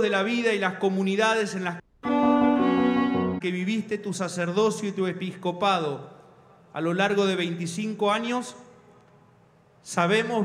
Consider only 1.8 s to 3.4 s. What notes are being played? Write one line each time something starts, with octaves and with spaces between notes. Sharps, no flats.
B3 D4
B3
B3
F#3 C#4
B3
B3
F#2